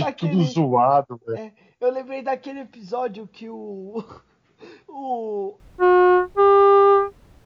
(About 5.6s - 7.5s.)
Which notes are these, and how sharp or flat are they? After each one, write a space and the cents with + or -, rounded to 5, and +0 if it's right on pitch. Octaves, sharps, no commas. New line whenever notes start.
F#4 -40
G4 +30